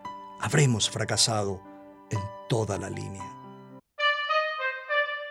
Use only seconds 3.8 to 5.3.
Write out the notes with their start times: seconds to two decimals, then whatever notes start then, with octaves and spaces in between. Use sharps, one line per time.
3.99 D5
4.29 D#5
4.59 C5
4.89 D5